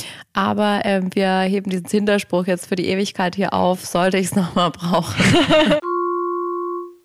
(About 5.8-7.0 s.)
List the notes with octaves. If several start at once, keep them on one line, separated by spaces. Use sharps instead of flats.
F4 C6 C#6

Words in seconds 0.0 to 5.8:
Aber ähm, wir heben diesen Hinterspruch jetzt für die Ewigkeit hier auf. Sollte ich es nochmal brauchen,